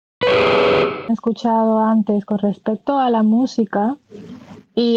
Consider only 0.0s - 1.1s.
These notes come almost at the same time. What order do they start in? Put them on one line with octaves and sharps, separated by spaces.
B4 C#5 G4 G#4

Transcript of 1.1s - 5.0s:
he escuchado antes con respecto a la música y